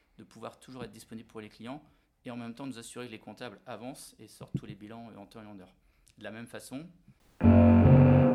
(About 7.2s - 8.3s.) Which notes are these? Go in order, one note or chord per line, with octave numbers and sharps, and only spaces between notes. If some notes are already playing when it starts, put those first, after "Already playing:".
F#2 A#3
C#3 B3